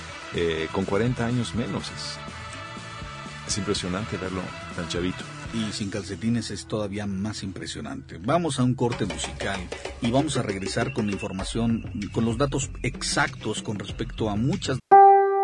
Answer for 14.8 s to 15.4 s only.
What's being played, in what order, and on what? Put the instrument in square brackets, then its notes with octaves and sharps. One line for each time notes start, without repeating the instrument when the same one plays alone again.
[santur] G4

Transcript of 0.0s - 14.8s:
eh, con 40 años menos. Es, es impresionante verlo tan chavito y sin calcetines es todavía más impresionante. Vamos a un corte musical y vamos a regresar con la información, con los datos exactos con respecto a muchas